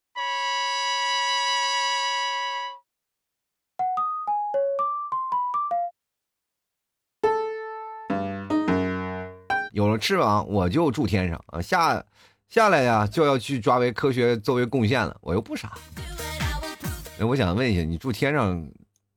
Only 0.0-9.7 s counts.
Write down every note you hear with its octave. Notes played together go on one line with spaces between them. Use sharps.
C#5 B5
F#5
D#6
G#5
C#5
D6
C6
B5
D6
F5
A4
G2
D#4
F#2
G5